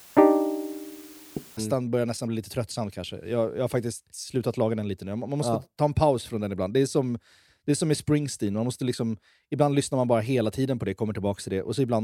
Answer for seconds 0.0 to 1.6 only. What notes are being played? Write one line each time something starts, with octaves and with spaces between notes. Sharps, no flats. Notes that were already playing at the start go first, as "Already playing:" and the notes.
D4 D#4 G4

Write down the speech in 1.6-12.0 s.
nästan, börjar nästan bli lite tröttsamt kanske. Jag, jag har faktiskt slutat laga den lite nu. Man måste Ja. ta en paus från den ibland. Det är som, det är som med Springsteen, man måste liksom, ibland lyssnar man bara hela tiden på det, kommer tillbaka till det, och så ibland